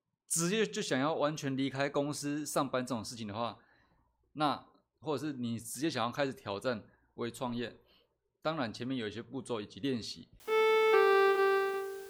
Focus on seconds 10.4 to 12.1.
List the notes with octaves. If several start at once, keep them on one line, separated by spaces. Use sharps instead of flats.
A4
G4
G4